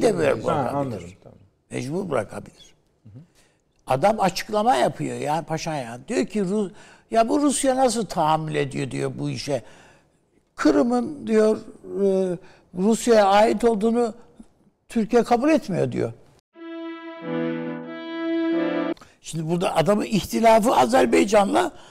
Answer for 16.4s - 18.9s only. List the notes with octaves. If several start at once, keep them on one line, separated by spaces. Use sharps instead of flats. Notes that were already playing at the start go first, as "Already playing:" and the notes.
E4
E3 B3 D4
E4
F3 B3 D4